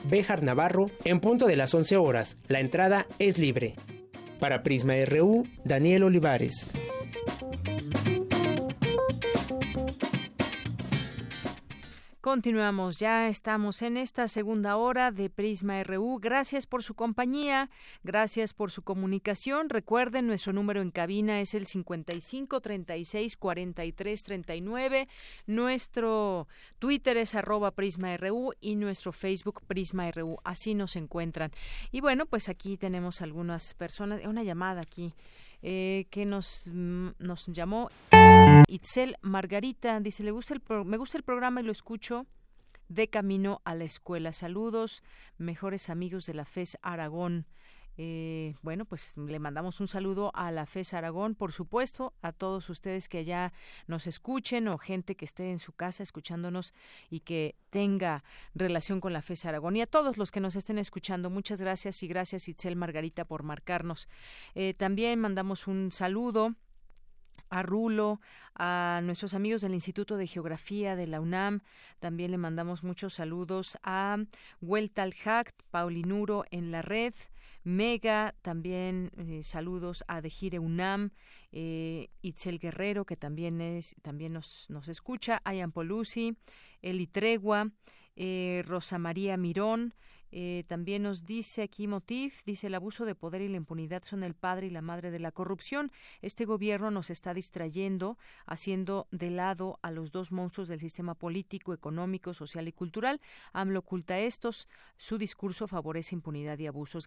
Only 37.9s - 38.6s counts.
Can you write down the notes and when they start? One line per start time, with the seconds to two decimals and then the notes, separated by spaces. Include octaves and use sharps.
38.13 F#2 A4
38.47 D3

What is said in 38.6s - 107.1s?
Itzel Margarita, dice, le gusta el me gusta el programa y lo escucho de camino a la escuela. Saludos, mejores amigos de la FES Aragón. Eh, bueno, pues le mandamos un saludo a la FES Aragón, por supuesto, a todos ustedes que allá nos escuchen o gente que esté en su casa escuchándonos y que tenga relación con la FES Aragón. Y a todos los que nos estén escuchando, muchas gracias y gracias Itzel Margarita por marcarnos. Eh, también mandamos un saludo a Rulo, a nuestros amigos del Instituto de Geografía de la UNAM. También le mandamos muchos saludos a Hueltal Hact, Paulinuro en la red, Mega, también eh, saludos a Dejire UNAM, eh, Itzel Guerrero, que también es, también nos, nos escucha, Ayan Polusi, Eli Tregua, eh, Rosa María Mirón, eh, también nos dice aquí Motif, dice el abuso de poder y la impunidad son el padre y la madre de la corrupción. Este gobierno nos está distrayendo, haciendo de lado a los dos monstruos del sistema político, económico, social y cultural. AMLO oculta estos. Su discurso favorece impunidad y abusos.